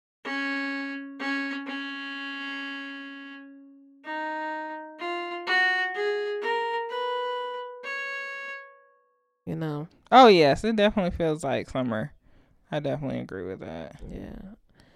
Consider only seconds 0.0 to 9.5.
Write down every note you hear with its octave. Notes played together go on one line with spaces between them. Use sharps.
C#4
C#4
C#4
D#4
F4
F#4
G#4
A#4
B4
C#5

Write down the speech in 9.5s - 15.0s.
you know. Oh yes, it definitely feels like summer. I definitely agree with that. Yeah.